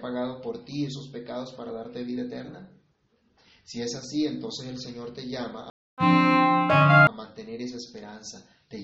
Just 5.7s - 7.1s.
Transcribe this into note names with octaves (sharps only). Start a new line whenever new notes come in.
F3 C4 D4
D3 C#4 D#5
F5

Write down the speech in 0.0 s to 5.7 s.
pagado por ti esos pecados para darte vida eterna? Si es así, entonces el Señor te llama